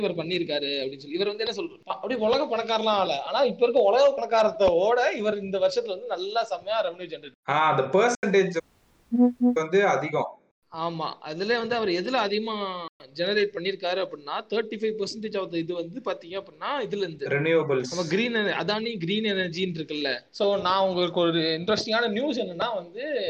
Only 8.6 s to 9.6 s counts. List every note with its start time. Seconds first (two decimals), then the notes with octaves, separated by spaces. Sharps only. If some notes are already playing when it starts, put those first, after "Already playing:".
9.12 A#3
9.17 B3
9.40 B3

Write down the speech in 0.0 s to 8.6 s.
இவர் பண்ணியிருக்காரு அப்படின்னு சொல்லி. இவர் வந்து என்ன சொல்றாரு அப்படி உலக பணக்காரலாம் ஆகல. ஆனா இப்ப இருக்க உலக பணக்காரத்தோட இவர் இந்த வருஷத்துல வந்து நல்லா செம்மையா ரெவன்யூ ஜென்ரேட் அந்த பெர்சன்டேஜ்